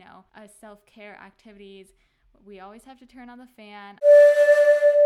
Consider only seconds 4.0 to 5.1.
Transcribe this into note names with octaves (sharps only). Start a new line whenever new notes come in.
D5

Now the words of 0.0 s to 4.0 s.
know, uh, self care activities we always have to turn on the fan.